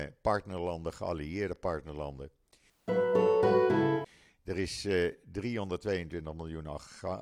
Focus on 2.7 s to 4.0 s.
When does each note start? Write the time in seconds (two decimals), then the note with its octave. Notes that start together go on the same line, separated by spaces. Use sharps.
2.88 F#3 B4 E5
3.15 F#3 A4 C#5
3.42 F#2 F#4 B4
3.70 C#3 E4 A4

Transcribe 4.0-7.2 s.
Er is 322 miljoen al